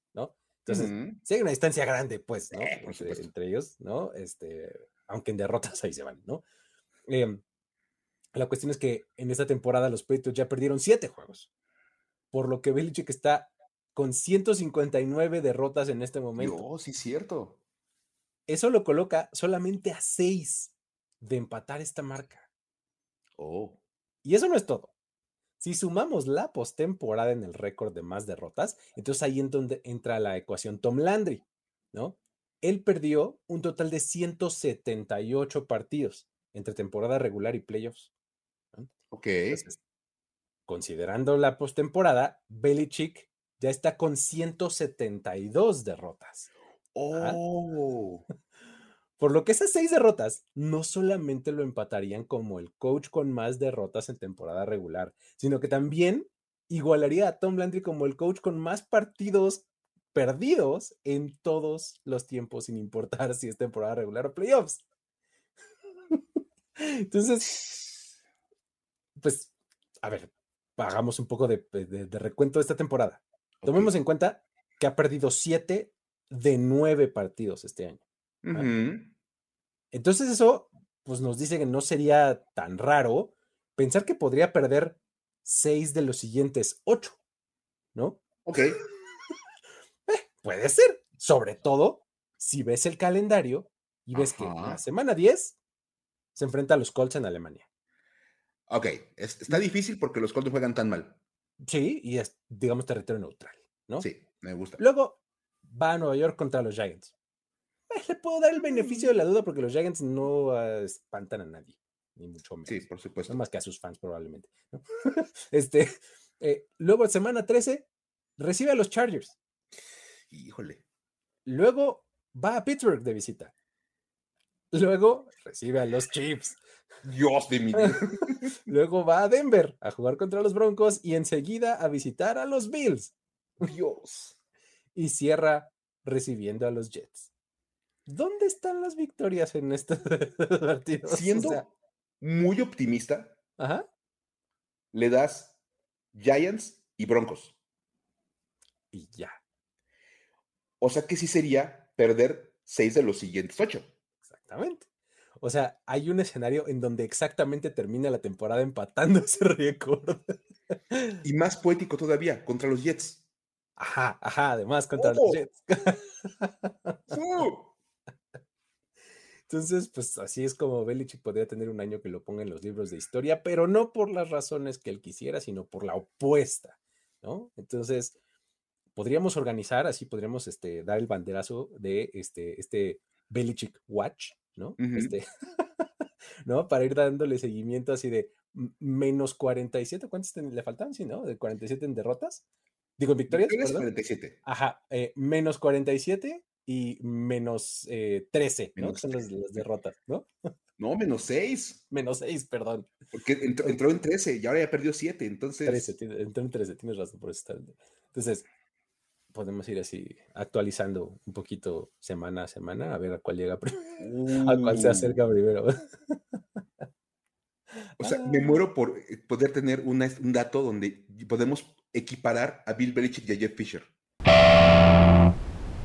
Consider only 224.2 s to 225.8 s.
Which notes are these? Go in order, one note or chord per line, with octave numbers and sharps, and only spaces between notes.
F2 D5 E5